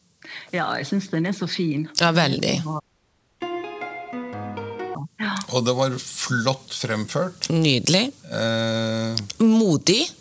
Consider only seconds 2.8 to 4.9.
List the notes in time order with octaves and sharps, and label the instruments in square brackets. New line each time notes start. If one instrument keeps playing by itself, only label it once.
[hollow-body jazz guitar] F4
G#4
F5
B3
G#2
A#4
F#4